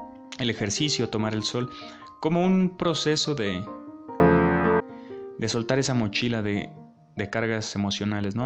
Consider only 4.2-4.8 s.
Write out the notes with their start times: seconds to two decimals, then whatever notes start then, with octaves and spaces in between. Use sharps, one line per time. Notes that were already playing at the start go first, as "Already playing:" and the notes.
Already playing: E2 C#3 F3 A3
4.64 A3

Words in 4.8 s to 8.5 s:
de soltar esa mochila de de cargas emocionales, ¿no?